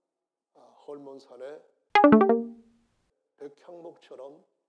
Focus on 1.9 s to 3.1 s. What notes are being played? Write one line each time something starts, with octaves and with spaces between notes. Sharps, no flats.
G#4
D4
A3
G4
A#3